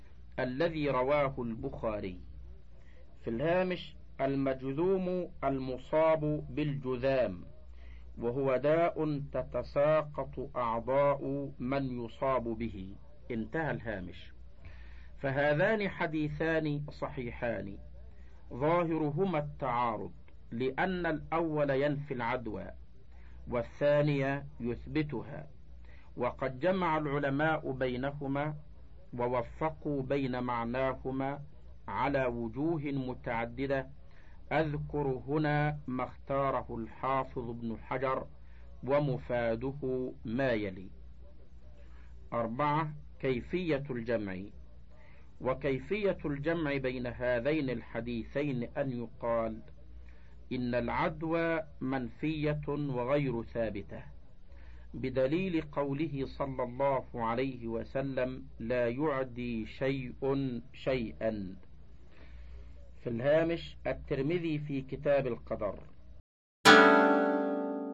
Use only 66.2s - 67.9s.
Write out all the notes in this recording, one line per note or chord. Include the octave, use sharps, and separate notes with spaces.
G3 A3 B3 C#4 D4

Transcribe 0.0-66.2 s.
الذي رواه البخاري. في الهامش المجذوم المصاب بالجذام. وهو داء تتساقط أعضاء من يصاب به. انتهى الهامش. فهذان حديثان صحيحان. ظاهرهما التعارض لأن الأول ينفي العدوى والثانية يثبتها. وقد جمع العلماء بينهما ووفقوا بين معناهما على وجوه متعددة أذكر هنا ما اختاره الحافظ ابن حجر ومفاده ما يلي. أربعة كيفية الجمع. وكيفية الجمع بين هذين الحديثين أن يقال إن العدوى منفية وغير ثابتة بدليل قوله صلى الله عليه وسلم لا يعدي شيء شيئا. في الهامش الترمذي في كتاب القدر